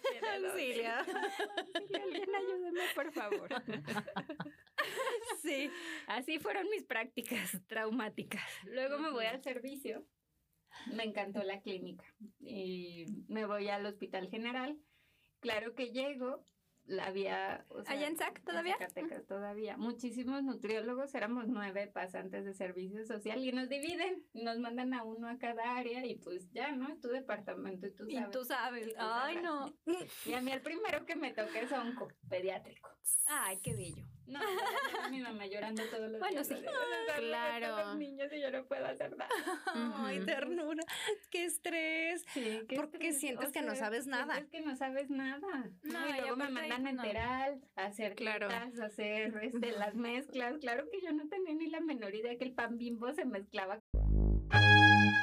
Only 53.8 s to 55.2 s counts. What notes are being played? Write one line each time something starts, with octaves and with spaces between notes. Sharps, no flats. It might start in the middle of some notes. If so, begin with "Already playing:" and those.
G#1
G#2 G#5